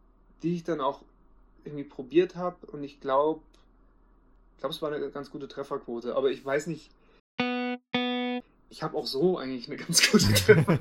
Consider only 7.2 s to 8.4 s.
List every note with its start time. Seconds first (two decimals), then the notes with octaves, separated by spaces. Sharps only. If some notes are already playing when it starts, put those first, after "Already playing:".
7.40 B3
7.94 B3